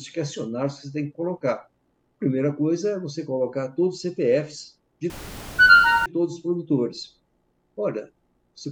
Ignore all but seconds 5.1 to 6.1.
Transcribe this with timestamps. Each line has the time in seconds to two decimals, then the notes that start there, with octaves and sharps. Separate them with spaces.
5.59 F#6
5.69 F6
5.84 A#5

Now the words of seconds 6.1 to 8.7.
todos os produtores. Olha, você